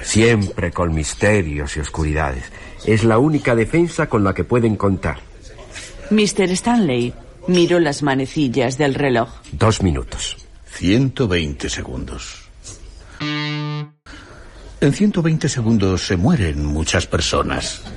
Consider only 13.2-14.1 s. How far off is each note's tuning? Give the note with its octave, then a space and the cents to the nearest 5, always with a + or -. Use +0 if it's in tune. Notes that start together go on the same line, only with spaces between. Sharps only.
D3 +25